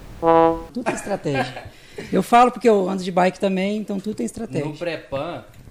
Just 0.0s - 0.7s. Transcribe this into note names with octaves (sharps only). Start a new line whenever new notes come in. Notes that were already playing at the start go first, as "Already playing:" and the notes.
E3